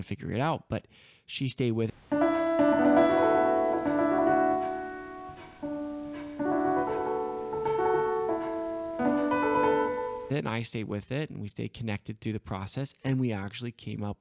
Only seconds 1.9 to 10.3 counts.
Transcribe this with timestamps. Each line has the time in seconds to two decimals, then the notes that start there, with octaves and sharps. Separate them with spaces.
2.12 D4
2.21 E4
2.59 D4
2.72 D4
2.79 B3
2.85 D4
2.97 E4
3.09 F#4
3.17 B4
3.22 A4
3.35 F#4
3.73 E4
3.85 D4
3.99 E4
4.11 F#4
4.18 E4
4.27 F#4
5.63 D4
6.39 D4
6.45 F#4
6.51 E4
6.65 F#4
6.76 B4
6.87 A4
6.96 F#4
7.06 A4
7.53 A4
7.65 A4
7.78 F#4
7.85 A4
7.94 F#4
8.29 E4
8.99 B3
9.05 D4
9.31 B4
9.43 A4
9.55 B4
9.63 A4
9.68 B4